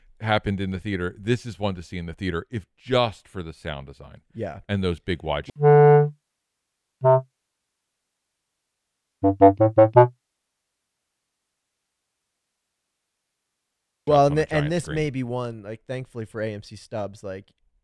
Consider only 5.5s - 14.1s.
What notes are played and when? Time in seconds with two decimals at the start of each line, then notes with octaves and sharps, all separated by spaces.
5.58 D3
7.04 C3
9.23 G2
9.41 G2
9.60 A2
9.78 A2
9.96 B2